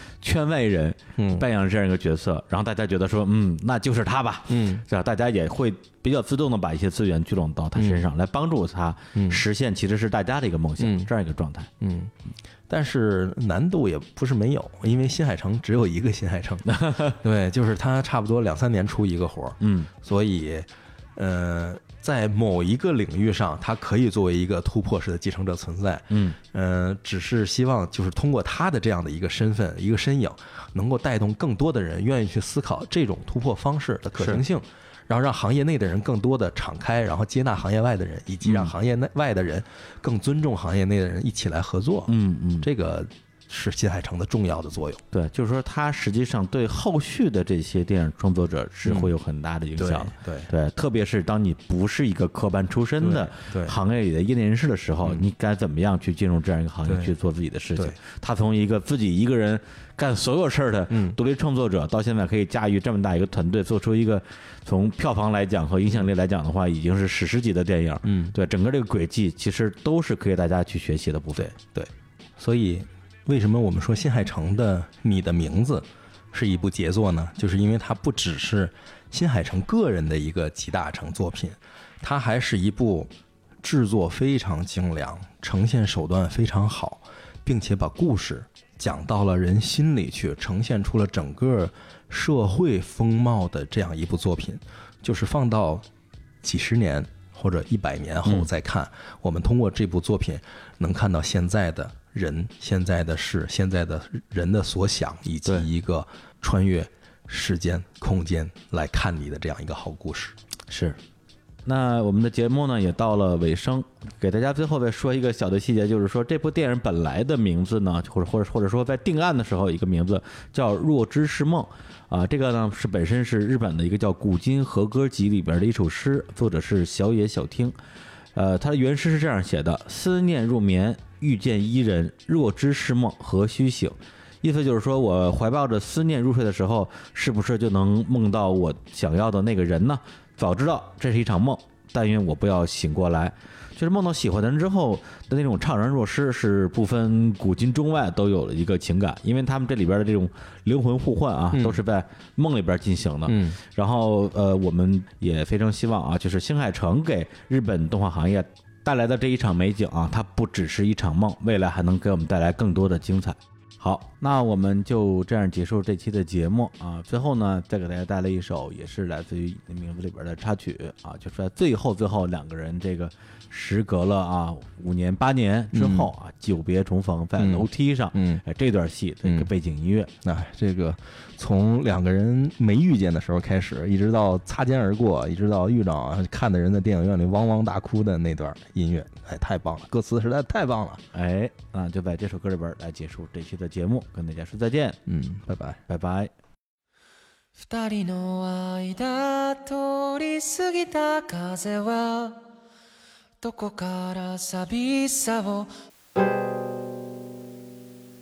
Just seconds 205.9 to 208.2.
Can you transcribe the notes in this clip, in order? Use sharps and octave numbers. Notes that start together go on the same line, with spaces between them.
B2 G3 G#4 C5